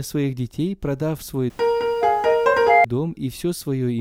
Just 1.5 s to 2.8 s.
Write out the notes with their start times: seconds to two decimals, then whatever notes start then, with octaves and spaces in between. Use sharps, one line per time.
1.59 A#4
1.81 A#4
2.02 G#4 F5
2.24 A#4 D#5
2.46 C5 C#5
2.56 A#4
2.67 G#4 F5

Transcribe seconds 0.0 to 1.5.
своих детей, продав свой